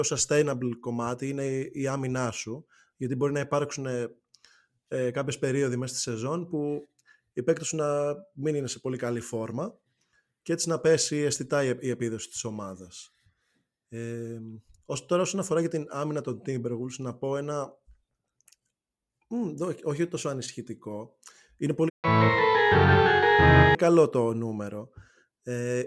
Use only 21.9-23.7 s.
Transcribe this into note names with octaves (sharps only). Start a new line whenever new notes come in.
A2 E3 B4 C#5
A#4 C5
A4 B4
G#4 A#4
F#2 C#3 F3 G4 A4
G4 A4
F#4 G#4
G#4 A#4
E2 C3 D#3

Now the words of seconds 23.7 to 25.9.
καλό το νούμερο ε,